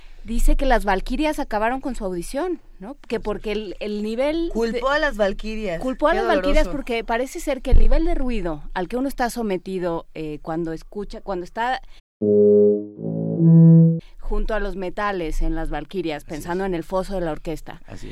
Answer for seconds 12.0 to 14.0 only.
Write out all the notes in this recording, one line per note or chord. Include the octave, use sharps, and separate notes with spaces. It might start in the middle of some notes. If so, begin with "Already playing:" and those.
G#2
A1
E3